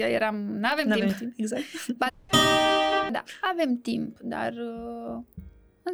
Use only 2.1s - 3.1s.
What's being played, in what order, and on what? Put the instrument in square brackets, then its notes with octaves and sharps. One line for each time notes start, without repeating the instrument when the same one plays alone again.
[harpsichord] D#4 [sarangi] G4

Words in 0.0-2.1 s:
eram, nu avem N-avem timp. timp. Exact. Ba